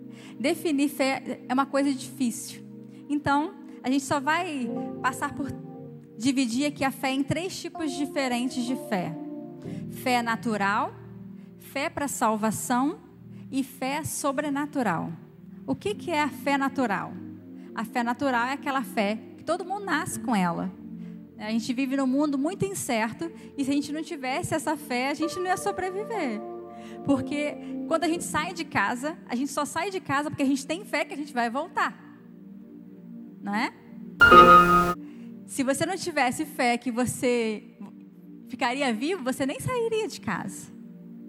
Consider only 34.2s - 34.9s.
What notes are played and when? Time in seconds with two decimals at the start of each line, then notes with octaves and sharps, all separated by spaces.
34.21 F6
34.31 F3 D#6